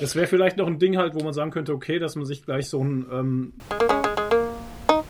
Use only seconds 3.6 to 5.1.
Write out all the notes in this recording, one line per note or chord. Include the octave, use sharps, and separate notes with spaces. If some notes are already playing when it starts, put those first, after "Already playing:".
G#3
A#3
G#3 C#4
G#3
G#3
A#3
D#4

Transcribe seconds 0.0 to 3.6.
Das wäre vielleicht noch ein Ding halt, wo man sagen könnte, okay, dass man sich gleich so, ein, ähm,